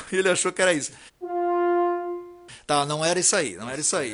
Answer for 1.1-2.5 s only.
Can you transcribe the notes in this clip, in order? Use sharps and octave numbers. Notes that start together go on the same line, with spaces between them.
F4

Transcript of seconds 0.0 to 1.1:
Ele achou que era isso.